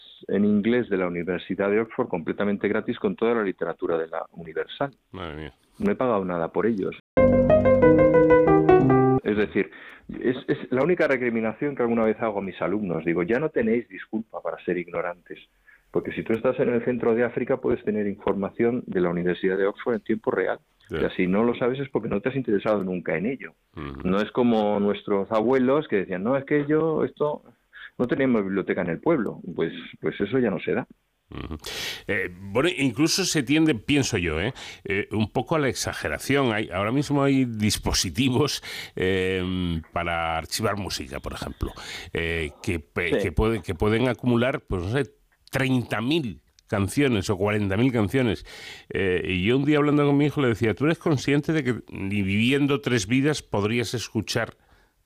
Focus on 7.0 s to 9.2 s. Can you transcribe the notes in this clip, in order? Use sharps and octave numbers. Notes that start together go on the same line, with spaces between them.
G1 C5
C5
G1 D#5
C5
D#3 B4
C5
D#3 B4
B4
D#3 G4
F#4
C3
G4